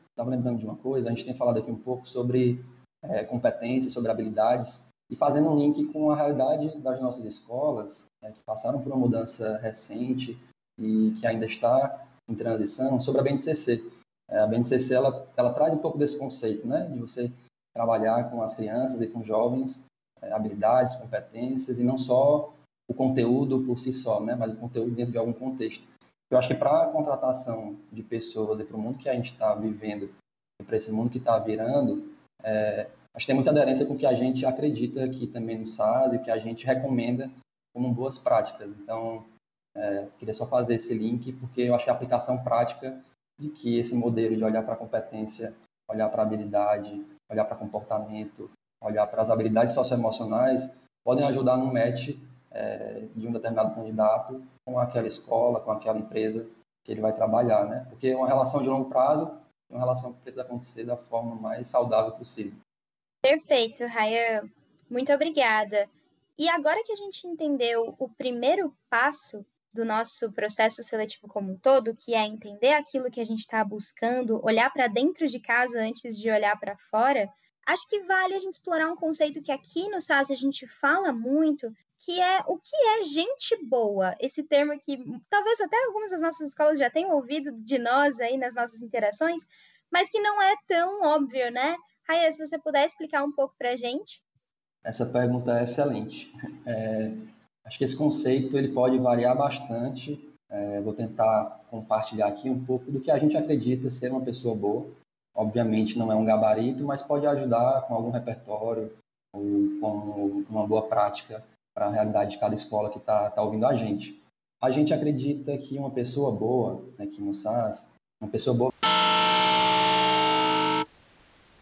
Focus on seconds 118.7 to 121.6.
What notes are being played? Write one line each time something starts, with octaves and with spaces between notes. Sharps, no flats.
D#4 A4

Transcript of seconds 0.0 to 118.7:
estava lembrando de uma coisa, a gente tem falado aqui um pouco sobre é, competências, sobre habilidades, e fazendo um link com a realidade das nossas escolas, né, que passaram por uma mudança recente e que ainda está em transição, sobre a BNCC. É, a BNCC ela, ela traz um pouco desse conceito, né, de você trabalhar com as crianças e com jovens é, habilidades, competências e não só o conteúdo por si só, né, mas o conteúdo dentro de algum contexto. Eu acho que para a contratação de pessoas e para o mundo que a gente está vivendo e para esse mundo que está virando, é, acho que tem muita aderência com o que a gente acredita aqui também no SAS e que a gente recomenda como boas práticas. Então, é, queria só fazer esse link porque eu acho que a aplicação prática de que esse modelo de olhar para competência, olhar para habilidade, olhar para comportamento, olhar para as habilidades socioemocionais, podem ajudar no match é, de um determinado candidato com aquela escola, com aquela empresa que ele vai trabalhar, né? Porque é uma relação de longo prazo é uma relação que precisa acontecer da forma mais saudável possível. Perfeito, Raya. Muito obrigada. E agora que a gente entendeu o primeiro passo do nosso processo seletivo como um todo, que é entender aquilo que a gente está buscando, olhar para dentro de casa antes de olhar para fora, acho que vale a gente explorar um conceito que aqui no SAS a gente fala muito, que é o que é gente boa. Esse termo que talvez até algumas das nossas escolas já tenham ouvido de nós aí nas nossas interações, mas que não é tão óbvio, né? Raia, se você puder explicar um pouco para a gente. Essa pergunta é excelente. É, Acho que esse conceito ele pode variar bastante. É, vou tentar compartilhar aqui um pouco do que a gente acredita ser uma pessoa boa. Obviamente não é um gabarito, mas pode ajudar com algum repertório ou com uma boa prática para a realidade de cada escola que está tá ouvindo a gente. A gente acredita que uma pessoa boa, aqui no SAS, uma pessoa boa